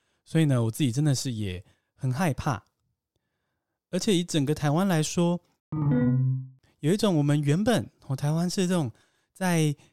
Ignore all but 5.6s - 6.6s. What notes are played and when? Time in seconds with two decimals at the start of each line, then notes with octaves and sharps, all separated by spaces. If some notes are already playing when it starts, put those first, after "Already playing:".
5.72 D#3
5.82 D3
5.91 B3
6.01 C3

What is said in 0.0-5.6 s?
所以呢，我自己真的是也很害怕。而且以整个台湾来说，